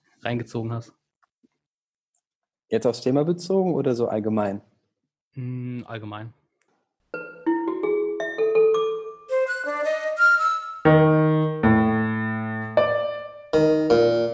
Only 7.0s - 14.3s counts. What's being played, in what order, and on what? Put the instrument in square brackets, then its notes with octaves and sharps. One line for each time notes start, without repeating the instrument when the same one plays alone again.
[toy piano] B4
E4
F#4
G#4
E5
A4
A4
D6
[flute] C5
F#6
D4
D#5
F6
E6
[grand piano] D#3
A2
D5
[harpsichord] D#3
A#2